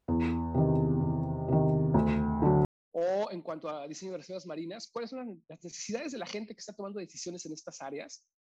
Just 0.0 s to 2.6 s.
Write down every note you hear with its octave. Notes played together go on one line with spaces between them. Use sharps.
E2
C3 D#3
E2
C3 D#3
D2
D3 F#3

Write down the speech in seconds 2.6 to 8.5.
o en cuanto a diseño de reservas marinas, cuáles son las necesidades de la gente que está tomando decisiones en estas áreas